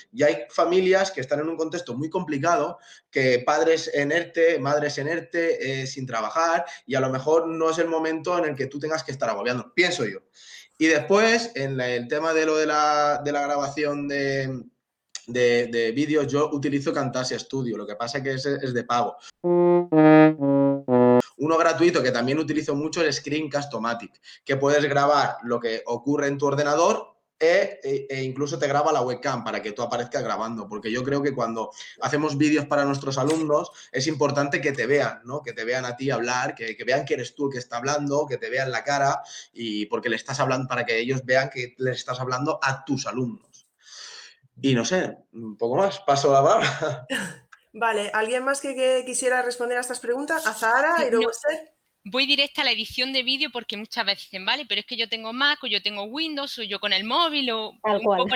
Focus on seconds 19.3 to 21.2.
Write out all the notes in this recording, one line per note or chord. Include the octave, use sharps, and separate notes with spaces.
F3
D#3
C#3
B2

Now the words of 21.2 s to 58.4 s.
Uno gratuito que también utilizo mucho es Screencast-O-Matic, que puedes grabar lo que ocurre en tu ordenador e, e, e, incluso te graba la webcam para que tú aparezcas grabando, porque yo creo que cuando hacemos vídeos para nuestros alumnos es importante que te vean, ¿no? Que te vean a ti hablar, que, vean que eres tú el que está hablando, que te vean la cara y porque le estás hablando, para que ellos vean que les estás hablando a tus alumnos. Y no sé, un poco más, paso la barra. Vale, ¿alguien más que, quisiera responder a estas preguntas? ¿A Zahara y luego usted? Voy directa a la edición de vídeo porque muchas veces dicen, vale, pero es que yo tengo Mac o yo tengo Windows o yo con el móvil o un poco